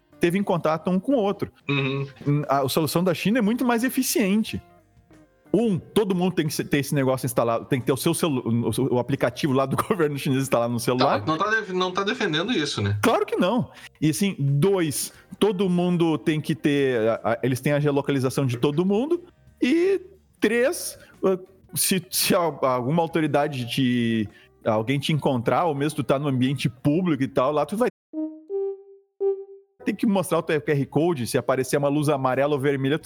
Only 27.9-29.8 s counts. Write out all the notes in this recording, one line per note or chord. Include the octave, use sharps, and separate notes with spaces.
D#4
G4
G4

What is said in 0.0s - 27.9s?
teve em contato um com o outro. Uhum. A, a solução da China é muito mais eficiente. Um, todo mundo tem que ter esse negócio instalado, tem que ter o seu celular, o aplicativo lá do governo chinês instalado no celular. Tá, não, tá, não tá defendendo isso, né? Claro que não. E assim, dois, todo mundo tem que ter. Eles têm a geolocalização de todo mundo. E três, se, se alguma autoridade de alguém te encontrar, ou mesmo tu tá no ambiente público e tal, lá tu vai